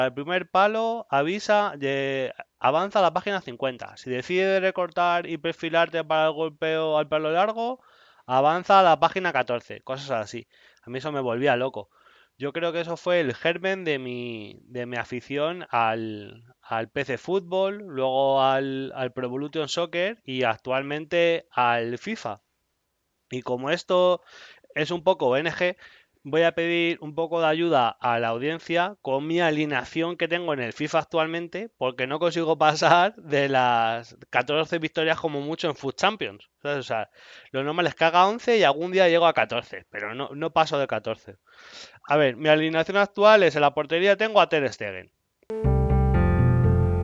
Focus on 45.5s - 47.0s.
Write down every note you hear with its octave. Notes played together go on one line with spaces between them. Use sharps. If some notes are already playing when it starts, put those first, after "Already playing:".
Already playing: A3
C2 G3
C2 G3
F1 F3
B2
F1 A3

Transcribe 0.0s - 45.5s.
al primer palo, avisa, de- avanza a la página 50. Si decides recortar y perfilarte para el golpeo al palo largo, avanza a la página 14. Cosas así. A mí eso me volvía loco. Yo creo que eso fue el germen de mi, de mi afición al, al PC Fútbol, luego al, al Pro Evolution Soccer y actualmente al FIFA. Y como esto es un poco ONG, voy a pedir un poco de ayuda a la audiencia con mi alineación que tengo en el FIFA actualmente, porque no consigo pasar de las 14 victorias como mucho en Food Champions. O sea, lo normal es que haga 11 y algún día llego a 14, pero no, no paso de 14. A ver, mi alineación actual es en la portería tengo a Ter Stegen.